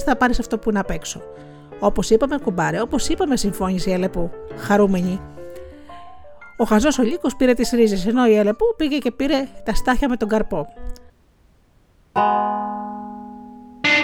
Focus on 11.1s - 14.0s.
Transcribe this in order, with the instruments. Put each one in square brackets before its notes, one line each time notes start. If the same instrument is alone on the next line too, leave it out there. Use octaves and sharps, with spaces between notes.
[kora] G#3 B3
[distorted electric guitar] D4 D#4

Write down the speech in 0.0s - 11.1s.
θα πάρεις αυτό που είναι απ' έξω. Όπως είπαμε, κουμπάρε, όπως είπαμε, συμφώνησε η Αλεπού, χαρούμενη. Ο χαζός ο Λύκος πήρε τις ρίζες, ενώ η Αλεπού πήγε και πήρε τα στάχια με τον καρπό.